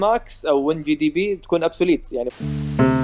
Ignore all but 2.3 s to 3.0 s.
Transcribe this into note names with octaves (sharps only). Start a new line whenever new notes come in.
D2 D3 A3
C3